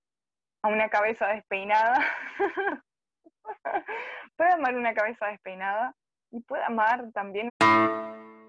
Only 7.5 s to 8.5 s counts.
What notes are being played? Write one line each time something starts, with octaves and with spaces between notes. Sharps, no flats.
A2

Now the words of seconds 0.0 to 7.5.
a una cabeza despeinada, puede amar una cabeza despeinada y puede amar también